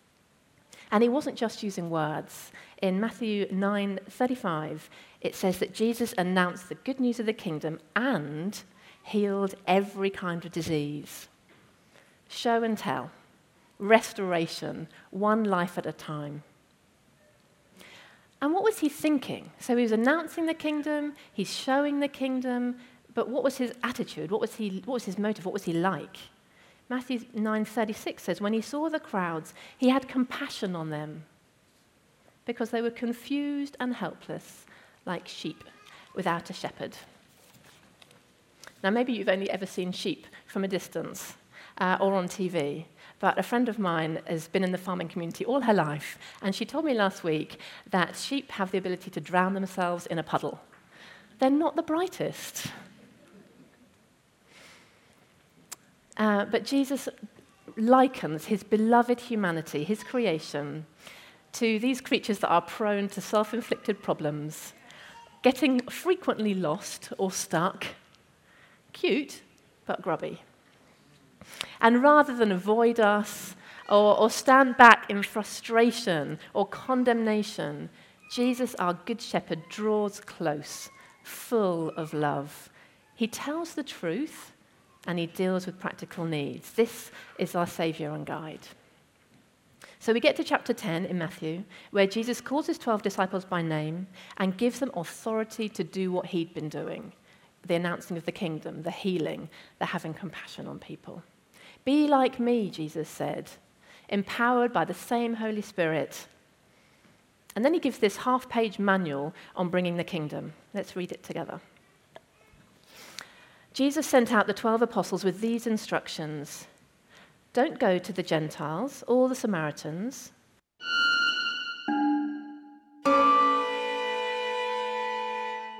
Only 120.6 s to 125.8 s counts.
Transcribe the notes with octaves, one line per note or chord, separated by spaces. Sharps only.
F6 F#6
D4
A3 C#4 B4 D6